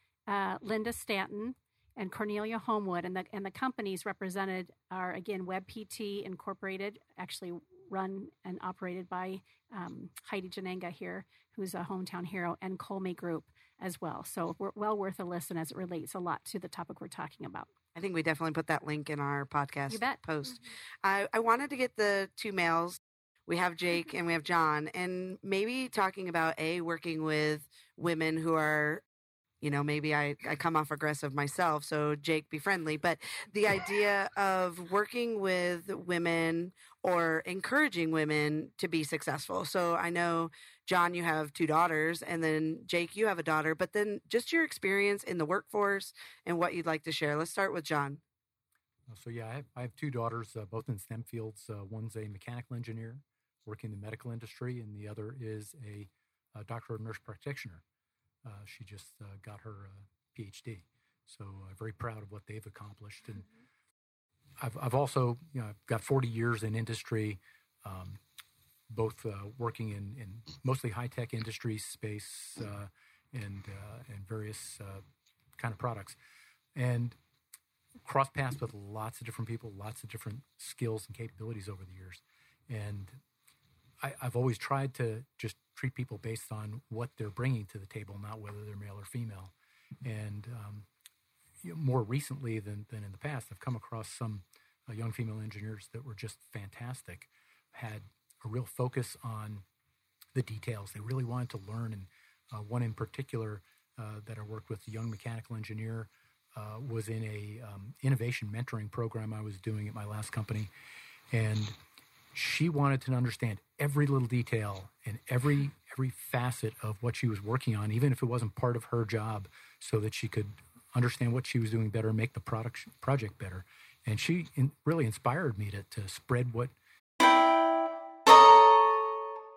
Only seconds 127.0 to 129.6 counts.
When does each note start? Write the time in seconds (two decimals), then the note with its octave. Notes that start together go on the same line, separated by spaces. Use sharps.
127.20 E4 D5 G5
128.27 A4 C#5 D#5 A#5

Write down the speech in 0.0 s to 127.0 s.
uh, Linda Stanton, and Cornelia Homewood. And the and the companies represented are again WebPT Incorporated, actually run and operated by um, Heidi Jannenga here, who's a hometown hero, and Colme Group as well. So we're well worth a listen as it relates a lot to the topic we're talking about. I think we definitely put that link in our podcast post. I, I wanted to get the two males. We have Jake and we have John, and maybe talking about a working with women who are, you know, maybe I, I come off aggressive myself, so Jake be friendly. But the idea of working with women or encouraging women to be successful. So I know John, you have two daughters, and then Jake, you have a daughter. But then just your experience in the workforce and what you'd like to share. Let's start with John. Uh, So yeah, I have, I have two daughters, uh, both in STEM fields. Uh, one's a mechanical engineer working in the medical industry, and the other is a, a doctor of nurse practitioner. Uh, she just uh, got her uh, PhD, so uh, very proud of what they've accomplished. And I've, I've also you know I've got 40 years in industry, um, both uh, working in, in mostly high tech industry space uh, and uh, and various uh, kind of products, and cross paths with lots of different people, lots of different skills and capabilities over the years. And I, I've always tried to just treat people based on what they're bringing to the table, not whether they're male or female. And um, you know, more recently than, than in the past, I've come across some uh, young female engineers that were just fantastic, had a real focus on the details. They really wanted to learn. And uh, one in particular uh, that I worked with, a young mechanical engineer, uh, was in a um, innovation mentoring program I was doing at my last company, and she wanted to understand every little detail and every every facet of what she was working on, even if it wasn't part of her job, so that she could understand what she was doing better, make the product project better. And she in, really inspired me to, to spread what